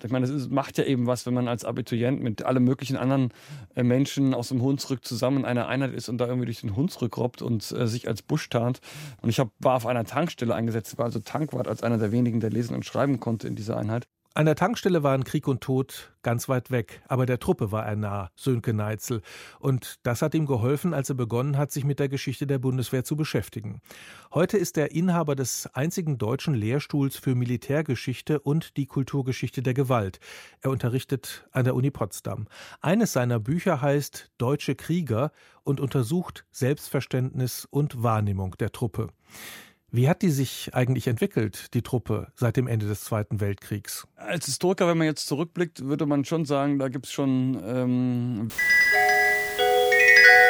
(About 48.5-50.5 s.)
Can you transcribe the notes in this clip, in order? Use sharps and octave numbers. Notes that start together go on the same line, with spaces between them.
G#6 B6
G#6 B6
G#6 B6
G#4 D#5 F#5
G#6 B6
G#4 B4 F#5
A#6 C#7
B6 D#7
A#6 C#7
G#6 B6
B4 F#5 F#6 A#6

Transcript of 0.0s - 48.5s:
Ich meine, es macht ja eben was, wenn man als Abiturient mit allen möglichen anderen äh, Menschen aus dem Hunsrück zusammen in einer Einheit ist und da irgendwie durch den Hunsrück robbt und äh, sich als Busch tarnt. Und ich hab, war auf einer Tankstelle eingesetzt, war also Tankwart als einer der wenigen, der lesen und schreiben konnte in dieser Einheit. An der Tankstelle waren Krieg und Tod ganz weit weg, aber der Truppe war er nah, Sönke Neitzel. Und das hat ihm geholfen, als er begonnen hat, sich mit der Geschichte der Bundeswehr zu beschäftigen. Heute ist er Inhaber des einzigen deutschen Lehrstuhls für Militärgeschichte und die Kulturgeschichte der Gewalt. Er unterrichtet an der Uni Potsdam. Eines seiner Bücher heißt Deutsche Krieger und untersucht Selbstverständnis und Wahrnehmung der Truppe. Wie hat die sich eigentlich entwickelt, die Truppe, seit dem Ende des Zweiten Weltkriegs? Als Historiker, wenn man jetzt zurückblickt, würde man schon sagen, da gibt es schon ähm,